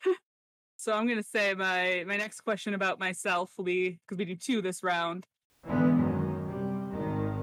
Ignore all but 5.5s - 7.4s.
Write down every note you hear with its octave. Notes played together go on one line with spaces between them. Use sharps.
D3 E3 G#3 B3
F#2 D#3
C3 G3
G#1 D#3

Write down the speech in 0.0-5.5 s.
so I'm gonna say my my next question about myself will be because we do two this round.